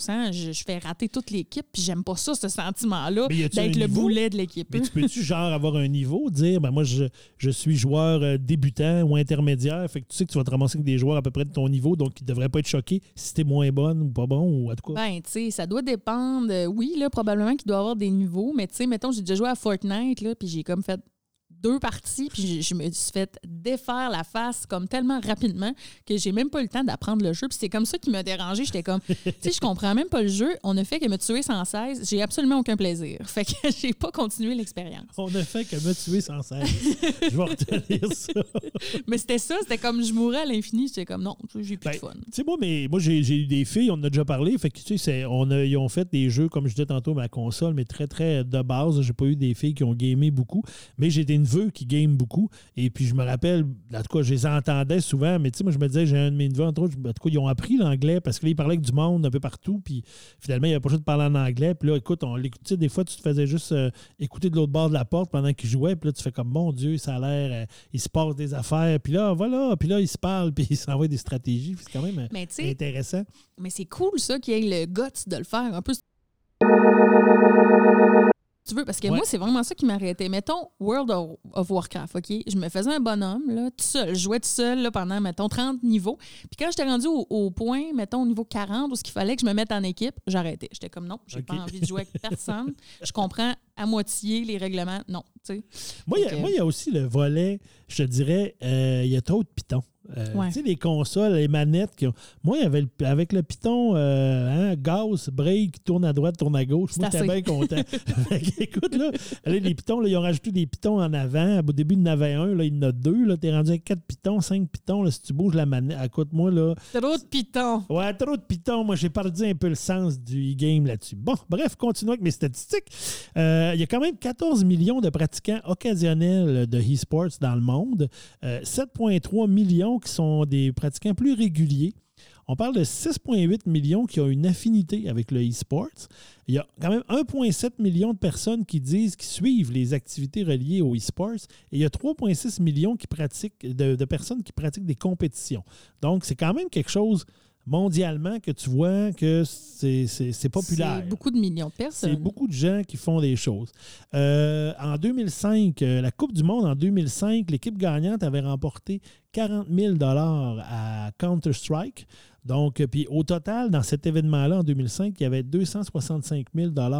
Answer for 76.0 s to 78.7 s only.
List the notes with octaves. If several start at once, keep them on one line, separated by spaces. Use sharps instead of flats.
G#3 A#3 F#4 A4 A#4 D#5